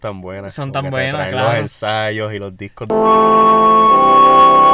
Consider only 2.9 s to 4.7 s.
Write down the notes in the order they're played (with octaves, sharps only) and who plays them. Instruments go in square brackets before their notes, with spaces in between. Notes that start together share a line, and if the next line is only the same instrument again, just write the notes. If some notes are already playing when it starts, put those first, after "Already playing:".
Already playing: [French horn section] F2 C3 E3 A3
[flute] C#6
[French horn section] D2 C3 E3 G3 C4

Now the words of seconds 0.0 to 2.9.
tan buenas. Son tan buenas, claro. Los ensayos y los discos